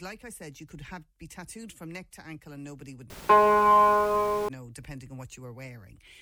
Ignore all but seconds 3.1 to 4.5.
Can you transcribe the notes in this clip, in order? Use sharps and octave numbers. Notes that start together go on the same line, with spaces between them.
G#3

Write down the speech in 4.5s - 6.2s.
know, depending on what you were wearing.